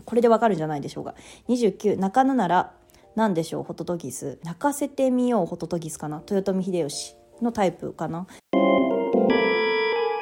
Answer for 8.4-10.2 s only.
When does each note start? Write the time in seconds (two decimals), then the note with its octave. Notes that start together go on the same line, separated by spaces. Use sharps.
8.53 G3 C4 C#4 E4 F4 C6
8.91 A#4
9.13 G3 A3 B3 C4 F4
9.30 A4 A#4 B5 D6 G#6
9.96 G#5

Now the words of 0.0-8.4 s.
これでわかるんじゃないでしょうか。29泣かぬなら 何でしょうホトトギス。泣かせてみようホトトギスかな。豊臣秀吉のタイプかな。